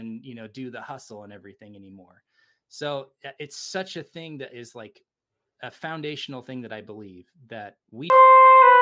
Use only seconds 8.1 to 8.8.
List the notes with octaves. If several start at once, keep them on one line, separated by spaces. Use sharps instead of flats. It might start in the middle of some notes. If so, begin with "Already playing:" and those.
Already playing: C5
B4